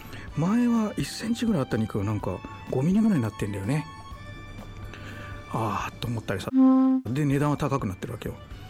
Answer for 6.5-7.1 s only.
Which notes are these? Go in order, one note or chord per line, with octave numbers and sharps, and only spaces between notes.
C4